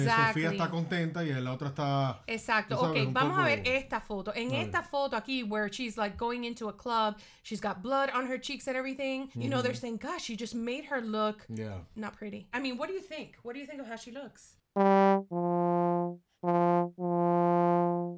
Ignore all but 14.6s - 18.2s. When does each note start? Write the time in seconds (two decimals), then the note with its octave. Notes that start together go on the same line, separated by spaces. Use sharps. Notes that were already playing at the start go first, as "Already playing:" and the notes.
14.77 G3
15.33 F3
16.44 F3
17.00 F3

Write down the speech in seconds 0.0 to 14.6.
Exactly. Sofía está contenta y la otra está Exacto. sabes, ok, un vamos a ver esta foto. En esta foto aquí, where she's like going into a club, she's got blood on her cheeks and everything. You know, they're saying, gosh, she just made her look Yeah. not pretty. I mean, what do you think? What do you think of how she looks?